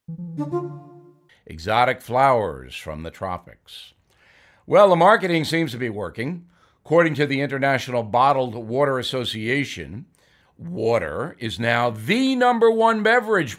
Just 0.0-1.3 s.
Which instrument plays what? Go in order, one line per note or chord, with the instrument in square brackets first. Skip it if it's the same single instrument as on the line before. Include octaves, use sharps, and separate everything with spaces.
[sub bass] E3
F3
E3
[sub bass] D3 [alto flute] D4
[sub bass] D3 [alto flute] F4